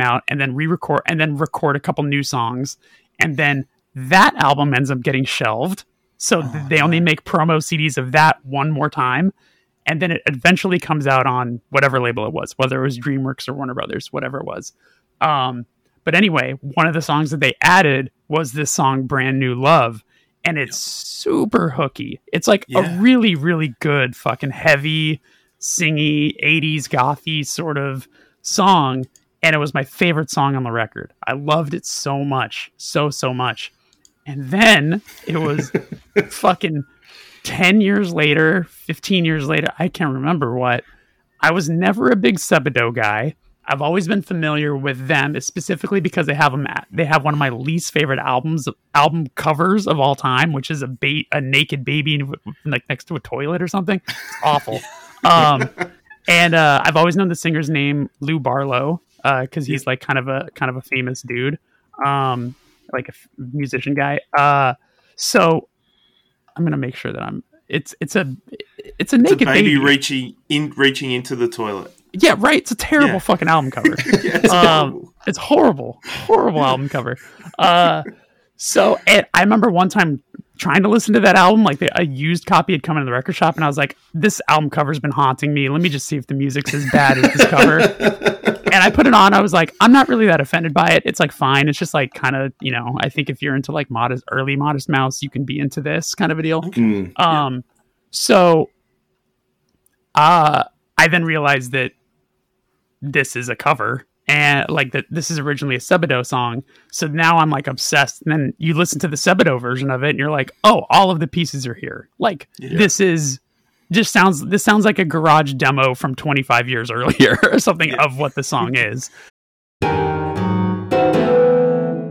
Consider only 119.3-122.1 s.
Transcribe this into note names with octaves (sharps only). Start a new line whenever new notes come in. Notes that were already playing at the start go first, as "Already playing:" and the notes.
F2 D#3 D4 G4 A#4 G#5
G#2 F#3
D#3 E4 F#4 C5
D3 E3 A3 B3 C4